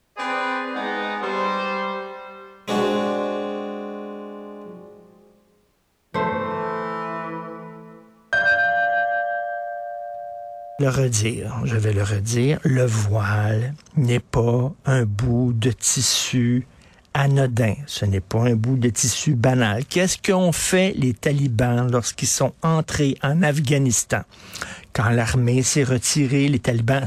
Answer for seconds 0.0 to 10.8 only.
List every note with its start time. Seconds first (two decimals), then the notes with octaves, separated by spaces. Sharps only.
0.18 C4 G#4 B4 D5
0.74 G#3 B3 D#4
1.22 G3 C5
2.68 G#3 C4 D4 F#4
6.14 E3 A3 C5
8.33 D5 F5 G6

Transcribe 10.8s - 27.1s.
le redire. Je vais le redire. Le voile n'est pas un bout de tissu anodin. Ce n'est pas un bout de tissu banal. Qu'est-ce qu'ont fait les talibans lorsqu'ils sont entrés en Afghanistan? Quand l'armée s'est retirée, les talibans